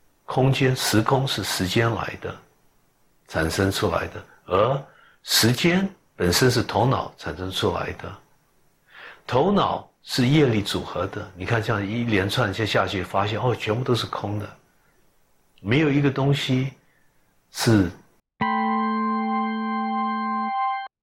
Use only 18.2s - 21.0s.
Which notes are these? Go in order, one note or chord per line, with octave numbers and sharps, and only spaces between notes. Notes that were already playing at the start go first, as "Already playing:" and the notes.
A3 G5 B5 C6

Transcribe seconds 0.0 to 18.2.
空间时空是时间来的，产生出来的，而时间本身是头脑产生出来的，头脑是业力组合的。你看，这样一连串接下去，发现哦，全部都是空的，没有一个东西是